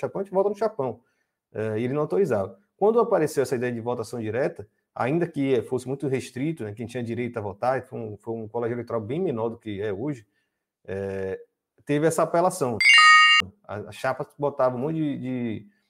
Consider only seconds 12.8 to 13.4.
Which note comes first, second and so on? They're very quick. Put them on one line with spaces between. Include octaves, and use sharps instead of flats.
C7 C#7 F7 A#6 D#6